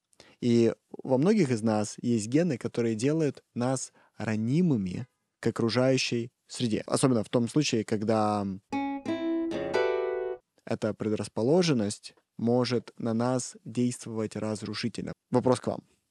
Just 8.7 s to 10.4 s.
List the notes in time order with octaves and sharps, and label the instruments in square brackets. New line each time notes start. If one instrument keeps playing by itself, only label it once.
[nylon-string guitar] C#4
C4 E4
F2 C#3 C4
F#4 G4 A4 B4 D5 E5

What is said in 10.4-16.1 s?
эта предрасположенность может на нас действовать разрушительно. Вопрос к вам.